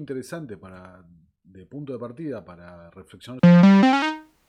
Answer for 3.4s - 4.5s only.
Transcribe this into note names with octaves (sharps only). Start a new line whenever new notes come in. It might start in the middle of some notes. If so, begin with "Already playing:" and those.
F3
G3
C4
C#4
D#4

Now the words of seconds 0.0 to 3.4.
interesante para, de punto de partida para reflexionar